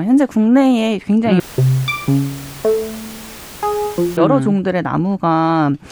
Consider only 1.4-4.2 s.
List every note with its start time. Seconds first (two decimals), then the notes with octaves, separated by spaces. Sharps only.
1.58 C3
1.88 D6
2.08 C#3
2.65 A3
3.63 G#4
3.98 F3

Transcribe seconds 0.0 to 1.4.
현재 국내에 굉장히 음.